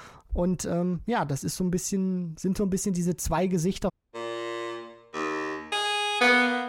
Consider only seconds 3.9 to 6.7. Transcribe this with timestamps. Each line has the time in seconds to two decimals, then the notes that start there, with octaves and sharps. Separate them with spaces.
4.15 A#2
5.14 D#2
5.72 G#4
6.21 A#3 B3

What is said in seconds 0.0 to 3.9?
Und ähm, ja, das ist so ein bisschen, sind so ein bisschen diese zwei Gesichter